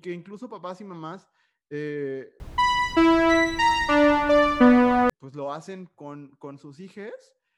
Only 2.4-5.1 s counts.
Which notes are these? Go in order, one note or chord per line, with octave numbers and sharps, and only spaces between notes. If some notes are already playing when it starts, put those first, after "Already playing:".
B5
E4
B6
A#5
D4
D5
B3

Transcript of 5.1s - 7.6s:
pues, lo hacen con, con sus hijos.